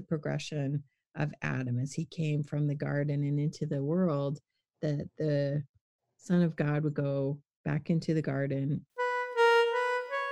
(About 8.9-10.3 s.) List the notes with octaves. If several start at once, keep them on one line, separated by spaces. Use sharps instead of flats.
B4
A#4
B4
C#5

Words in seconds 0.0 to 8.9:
progression of Adam as he came from the garden and into the world. That the Son of God would go back into the garden